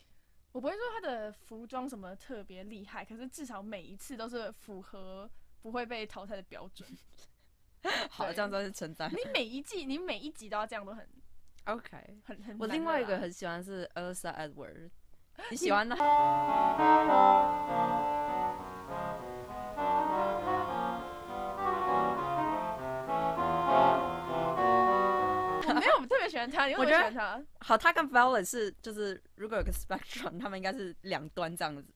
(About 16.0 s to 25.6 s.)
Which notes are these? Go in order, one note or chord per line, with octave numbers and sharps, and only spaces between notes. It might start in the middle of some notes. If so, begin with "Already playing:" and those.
Already playing: D4
C#3
F#3 A3 C#4
D3 D#4
D#4
G3 C4 D4
F2
C#3 F3 A#3
D3
F#3 B3
F#2
C#3 F3 G#3
B2
G#3 B3
F#2 D4
D#4
D3 G3 F#4
F4
G#2 F4
F#4
F4
F3 A#3 C#4
D3
G3 B3
G2 G4
F#4
F4
F#4
E3 G3 A#3 C#4
C#3 F4
D#4
F3 A3
C3
E3 A3 C#4
E2 F4
C3 F3 A3 C#4
E2
C3 E3
A#2 F#4
G3 B3
G#2
D#3 F#3